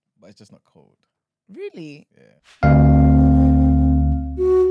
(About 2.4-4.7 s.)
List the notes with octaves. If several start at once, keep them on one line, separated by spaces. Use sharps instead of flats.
D2 C4 F5
F#4